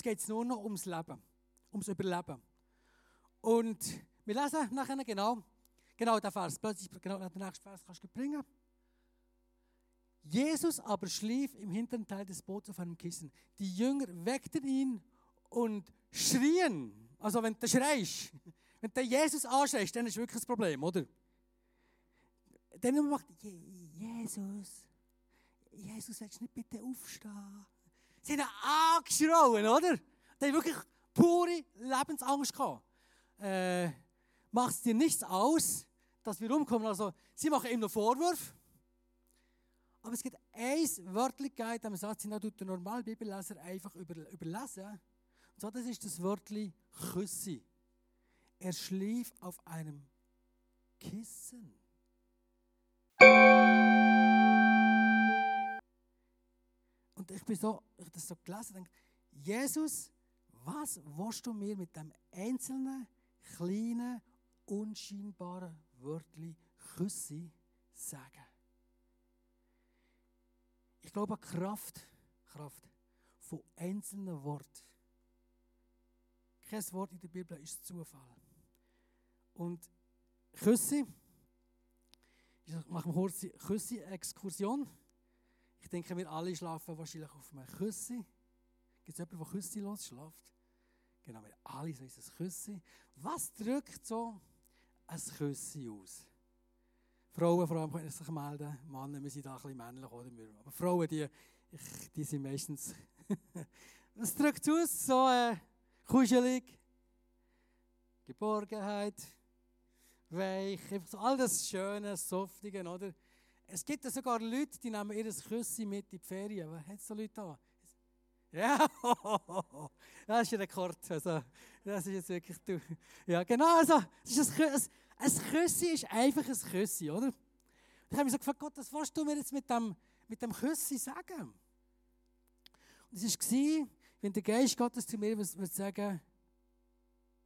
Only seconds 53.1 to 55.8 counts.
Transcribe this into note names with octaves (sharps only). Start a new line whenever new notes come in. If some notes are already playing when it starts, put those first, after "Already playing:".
A3 F#4 C5 G5 C#7 D7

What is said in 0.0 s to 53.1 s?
geht es nur noch ums Leben, ums Überleben. Und wir lesen nachher genau, genau der Vers, plötzlich, genau den nächsten Vers kannst du bringen. Jesus aber schlief im hinteren Teil des Boots auf einem Kissen. Die Jünger weckten ihn und schrien. Also wenn du schreist, wenn du Jesus anschreist, dann ist wirklich das Problem, oder? Dann macht Jesus, Jesus, willst du nicht bitte aufstehen? Sie haben angeschrauen, oder? Die haben wirklich pure Lebensangst gehabt. Äh, macht es dir nichts aus, dass wir umkommen? Also, sie machen ihm noch Vorwürfe. Aber es gibt ein Wörtchen in diesem Satz, den der normale Bibelleser einfach über, überlesen. Und zwar, das ist das Wörtchen Küsse. Er schlief auf einem Kissen.